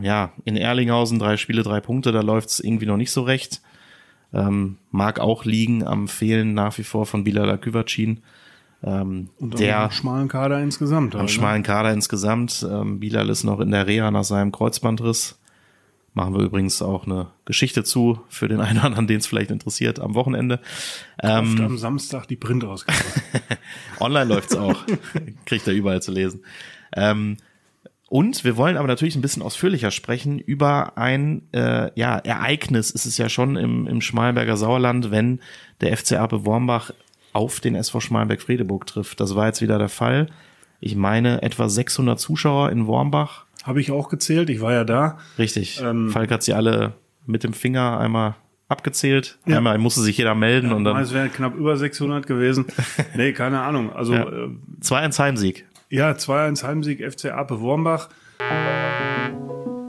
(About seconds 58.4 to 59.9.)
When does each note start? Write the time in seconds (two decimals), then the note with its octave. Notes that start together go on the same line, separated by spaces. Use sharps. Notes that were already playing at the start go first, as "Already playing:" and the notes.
Already playing: B2 G#4
58.50 D#3
58.66 C#5
58.83 C#5
58.99 C#3
59.16 B3
59.32 C#3
59.49 B4
59.66 B3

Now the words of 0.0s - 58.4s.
Ja, in Erlinghausen drei Spiele, drei Punkte, da läuft's irgendwie noch nicht so recht. Ähm, mag auch liegen am Fehlen nach wie vor von Bilal Küvacin. Ähm, und der am schmalen Kader insgesamt. am halt, ne? schmalen Kader insgesamt. Ähm, Bilal ist noch in der Reha nach seinem Kreuzbandriss. Machen wir übrigens auch eine Geschichte zu für den einen oder anderen, den es vielleicht interessiert, am Wochenende. Ähm, am Samstag die Printausgabe. Online läuft's auch. Kriegt er überall zu lesen. Ähm, und wir wollen aber natürlich ein bisschen ausführlicher sprechen über ein äh, ja, Ereignis ist es ja schon im, im Schmalberger Sauerland, wenn der FC Ape Wormbach auf den SV Schmalberg-Fredeburg trifft. Das war jetzt wieder der Fall. Ich meine, etwa 600 Zuschauer in Wormbach. Habe ich auch gezählt, ich war ja da. Richtig. Ähm, Falk hat sie alle mit dem Finger einmal abgezählt. Ja. Einmal musste sich jeder melden und dann Es wären knapp über 600 gewesen. nee, keine Ahnung. Also Ja. ja, 2-1 Heimsieg. ja 2-1 Heimsieg FC Ape Wormbach.